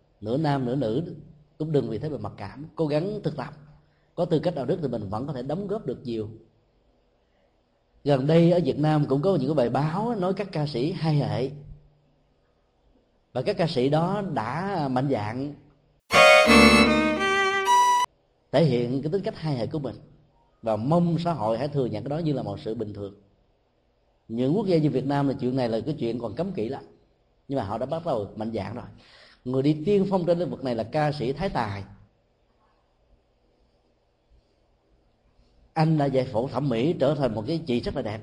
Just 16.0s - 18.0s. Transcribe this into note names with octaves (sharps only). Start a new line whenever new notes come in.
B4 C#5 D#5 F5 F#5 C#6
D2 A#3 B3 D4 C#6 E6
D#4
G4
B5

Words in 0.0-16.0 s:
nửa nam nửa nữ, cũng đừng vì thế mà mặc cảm, cố gắng thực tập. Có tư cách đạo đức thì mình vẫn có thể đóng góp được nhiều. Gần đây ở Việt Nam cũng có những cái bài báo nói các ca sĩ hai hệ. Và các ca sĩ đó đã mạnh dạng